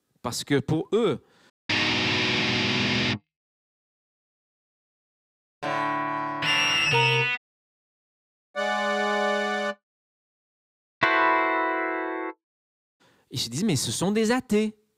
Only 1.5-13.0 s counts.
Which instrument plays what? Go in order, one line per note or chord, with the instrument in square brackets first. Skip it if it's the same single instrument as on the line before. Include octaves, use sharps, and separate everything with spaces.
[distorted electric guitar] G#2 B2
[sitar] A2 D3
[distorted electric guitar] E3 D4 [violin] E7 F7
[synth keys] C3 A#4 A#5 [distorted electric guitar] B3
[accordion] G#3 D5 F#5
[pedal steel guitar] E4 F#4 A4 B4 C5